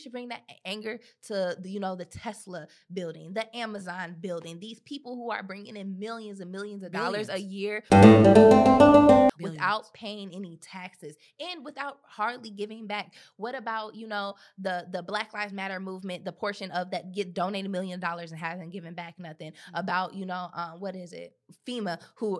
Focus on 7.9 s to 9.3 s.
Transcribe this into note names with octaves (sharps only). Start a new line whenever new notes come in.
G2
A2
G3
A3
C4
C4
D4
D4
C4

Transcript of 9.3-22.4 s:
Billions. without paying any taxes and without hardly giving back. What about you know the the Black Lives Matter movement, the portion of that get donated a million dollars and hasn't given back nothing? About you know uh, what is it? FEMA, who